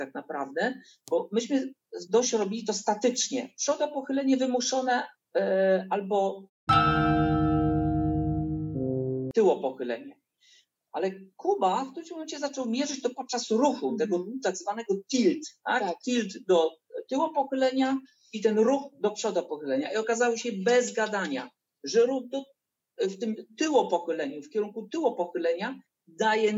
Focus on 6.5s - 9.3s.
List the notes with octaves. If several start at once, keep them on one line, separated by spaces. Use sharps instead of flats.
G#1 D2 G#2 D#3 F4 G5 E6
C3